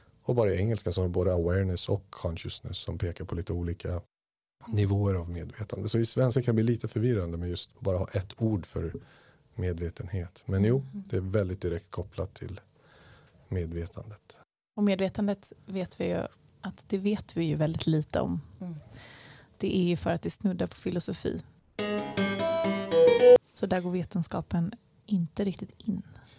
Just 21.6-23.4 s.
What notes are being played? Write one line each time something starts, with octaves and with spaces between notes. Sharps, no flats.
G#3
C#3
G3
E4
G3
E3
A#4
B3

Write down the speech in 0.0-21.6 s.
Och bara i engelska så har de både awareness och consciousness som pekar på lite olika nivåer av medvetande. Så i svenska kan det bli lite förvirrande med just bara ha ett ord för medvetenhet. Men jo, mm. det är väldigt direkt kopplat till medvetandet. Och medvetandet vet vi ju att det vet vi ju väldigt lite om. Mm. Det är ju för att det snuddar på filosofi.